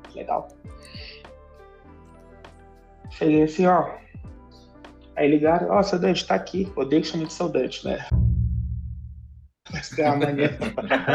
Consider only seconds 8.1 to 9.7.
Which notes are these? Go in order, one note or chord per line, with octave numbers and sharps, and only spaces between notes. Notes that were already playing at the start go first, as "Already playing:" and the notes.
D1 A#1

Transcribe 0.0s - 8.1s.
Legal. Cheguei assim, ó. Aí ligaram, ó, seu Dante, tá aqui. Odeio que chame de seu Dante, né?